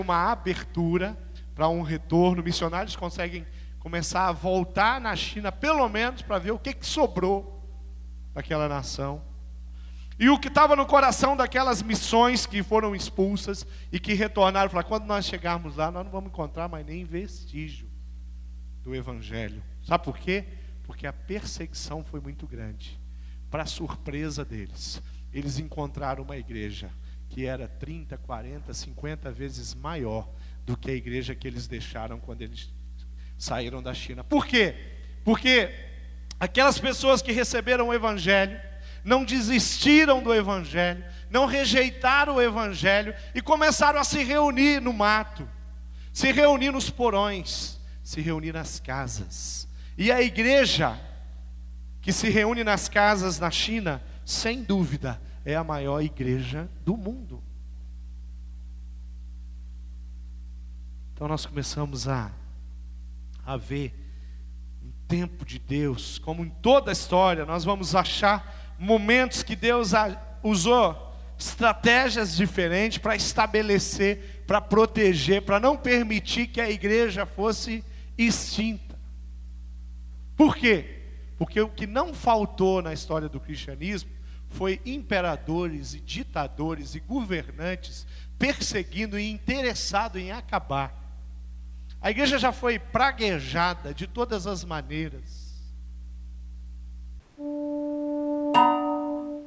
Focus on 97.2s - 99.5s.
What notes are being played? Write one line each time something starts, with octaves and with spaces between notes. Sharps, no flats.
D4
B3 A#5